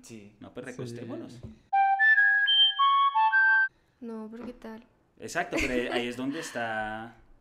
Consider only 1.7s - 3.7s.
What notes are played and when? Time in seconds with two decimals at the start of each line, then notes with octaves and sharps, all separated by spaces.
1.73 G5
1.99 A6
2.16 G#6
2.47 G7
2.79 C#6
3.15 A5
3.32 G6